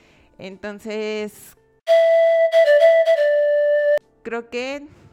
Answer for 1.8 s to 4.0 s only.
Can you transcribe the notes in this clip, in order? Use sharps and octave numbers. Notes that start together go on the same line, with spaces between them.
E5
E5
D5
E5
E5
D5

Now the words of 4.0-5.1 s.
creo que